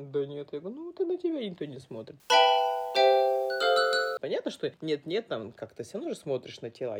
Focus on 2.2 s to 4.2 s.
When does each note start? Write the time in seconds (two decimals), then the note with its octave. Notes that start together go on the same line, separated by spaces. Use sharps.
2.30 B4 E5 G5 A5 B5
2.95 G4 C5 E5 G5
3.50 F#6
3.60 A4 C5 F5 D#6 F6
3.76 E6 F#6
3.93 E6 F#6